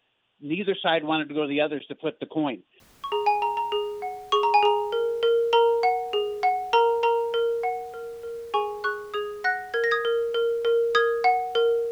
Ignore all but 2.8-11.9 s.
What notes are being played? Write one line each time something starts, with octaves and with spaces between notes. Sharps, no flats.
C#6
G#4 A#5
G#5
G#4 A#5
A#5
G#4
F#5
G#4 C#6
A#5
G#5
G#4 A#5
A#4
A#4
A#4 A#5
F#5
G#4
F#5
A#4 A#5
A#4 A#5
A#4
F#5
A#4
A#4
G#4 G#5 C#6
G#4 C#6 F#6
G#4 D#6 G#6
F#5 F#6 A#6
A#4 G#6
A#6
D#6 G#6
A#4
A#4
A#4
A#4 D#6 G#6
F#5
A#4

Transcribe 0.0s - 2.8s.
Neither side wanted to go to the others to flip the coin.